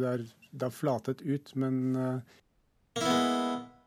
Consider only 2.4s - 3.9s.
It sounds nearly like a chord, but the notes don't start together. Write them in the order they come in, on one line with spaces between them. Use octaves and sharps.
A#3 E4 B3 G#3